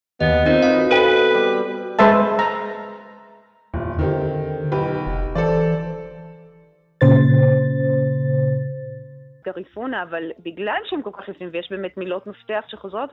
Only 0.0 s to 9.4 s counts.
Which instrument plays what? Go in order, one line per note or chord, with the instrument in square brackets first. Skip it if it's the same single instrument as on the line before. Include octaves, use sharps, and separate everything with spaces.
[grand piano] D#2 [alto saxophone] B3 [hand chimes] D#5
[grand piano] C4 [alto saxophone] D#4 [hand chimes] F4 A#4 D#5
[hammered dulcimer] B2 B3 [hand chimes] F5
[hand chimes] A4 C5 [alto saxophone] B4 [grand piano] G5 D#7
[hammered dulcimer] G3
[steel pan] G#3 B4 C5 E5 A5
A#5
[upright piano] D#1 [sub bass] E2
[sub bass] D3 [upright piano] D#3 C4 G4
[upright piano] B1 G4 B4
[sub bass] F1
[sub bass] E3 [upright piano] A4 C5 D5
[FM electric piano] A#2 C#3 C5 A6